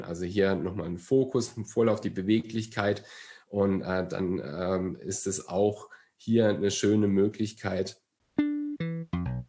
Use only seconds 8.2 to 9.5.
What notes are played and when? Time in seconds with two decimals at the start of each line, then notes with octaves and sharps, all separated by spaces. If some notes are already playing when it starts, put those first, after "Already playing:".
8.38 D4
8.80 E3
9.13 F2
9.25 B1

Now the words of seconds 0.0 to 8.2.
Also hier nochmal ein Fokus voll auf die Beweglichkeit und äh, dann ähm, ist es auch hier eine schöne Möglichkeit,